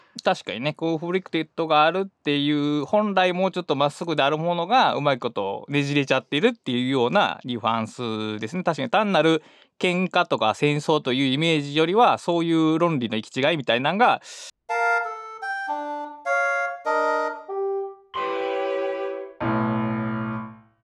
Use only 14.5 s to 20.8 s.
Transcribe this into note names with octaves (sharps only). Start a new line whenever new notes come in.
A#4 F5 A5
A4
G5
D4
C#5 F5
D4 A#4 D#5
G4
E4 G4 B4 C#5 G5 C6
B1 A2